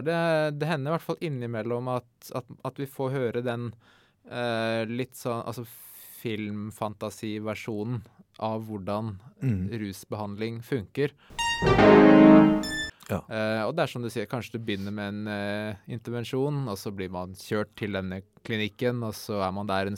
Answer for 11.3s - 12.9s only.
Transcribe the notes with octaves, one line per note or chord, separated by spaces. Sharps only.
A#5
A1 B2 G4
D#3 F#3 G#3 A3 C4 D#4
A6